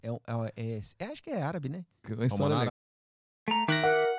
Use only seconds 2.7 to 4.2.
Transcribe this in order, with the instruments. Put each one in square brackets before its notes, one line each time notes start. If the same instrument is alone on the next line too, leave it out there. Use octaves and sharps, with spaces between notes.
[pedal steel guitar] A3 A#5
[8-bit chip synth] D#3 F#6 A#6 [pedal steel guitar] E5 D6
[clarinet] A#4 [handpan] F#5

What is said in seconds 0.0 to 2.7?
é, é, é- é- acho que é árabe, né? Que é Uma história Almanara?